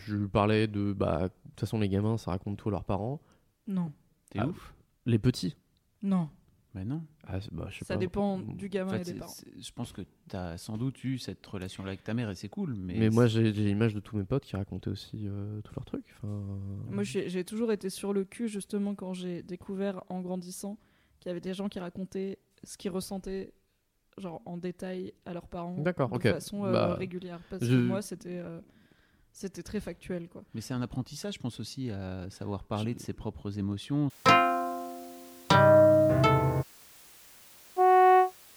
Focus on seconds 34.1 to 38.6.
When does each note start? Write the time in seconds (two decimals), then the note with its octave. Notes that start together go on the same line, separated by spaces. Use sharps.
34.26 C4 F4
35.50 G#2 C#3 G3 D#5
36.09 E2 C3
36.24 A4
37.79 F#4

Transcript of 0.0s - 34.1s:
Je lui parlais de. Bah, de toute façon, les gamins, ça raconte tout à leurs parents. Non, T'es Ah, ouf Les petits. non. Mais non. Ah, bah, je sais Ça pas. dépend du En gamin fait, et des parents. je pense que tu as sans doute eu cette relation-là avec ta mère et c'est cool. Mais, Mais moi, j'ai l'image de tous mes potes qui racontaient aussi euh, tous leurs trucs. Enfin... Moi, j'ai toujours été sur le cul, justement, quand j'ai découvert en grandissant qu'il y avait des gens qui racontaient ce qu'ils ressentaient, genre en détail, à leurs parents. D'accord, de façon euh, Bah, régulière. Parce je- que moi, c'était. euh, C'était très factuel, quoi. Mais c'est un apprentissage, je pense aussi, à savoir parler de ses propres émotions.